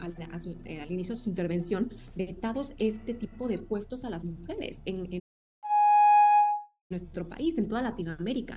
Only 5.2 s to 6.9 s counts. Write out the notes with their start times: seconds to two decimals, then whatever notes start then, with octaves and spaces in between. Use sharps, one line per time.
5.66 G#5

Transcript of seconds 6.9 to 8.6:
nuestro país, en toda Latinoamérica,